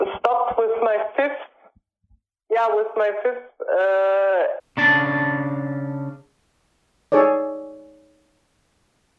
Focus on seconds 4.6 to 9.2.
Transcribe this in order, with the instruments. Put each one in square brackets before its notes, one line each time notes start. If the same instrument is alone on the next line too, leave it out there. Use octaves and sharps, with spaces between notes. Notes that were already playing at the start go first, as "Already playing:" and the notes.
[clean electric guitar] C#3 D4 A5
[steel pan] D#4 G#4 A4 C#5 D5